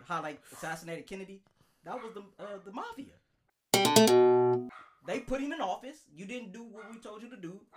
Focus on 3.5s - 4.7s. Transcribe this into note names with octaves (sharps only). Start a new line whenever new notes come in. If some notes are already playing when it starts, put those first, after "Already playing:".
G3
D3
A3
B2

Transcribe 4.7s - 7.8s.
They put him in office. You didn't do what we told you to do.